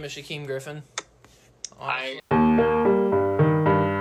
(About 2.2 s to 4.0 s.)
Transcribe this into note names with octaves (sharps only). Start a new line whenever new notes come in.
D#2
A#3
G3
G2
D#3
G2